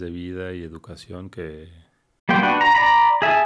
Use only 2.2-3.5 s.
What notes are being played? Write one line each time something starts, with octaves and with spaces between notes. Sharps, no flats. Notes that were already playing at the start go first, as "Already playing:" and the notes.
G3 A#3 B3 G5 C6
D4 F#4 B4
A#5
D5 A#5 B5
G#4 E5 G#5 A5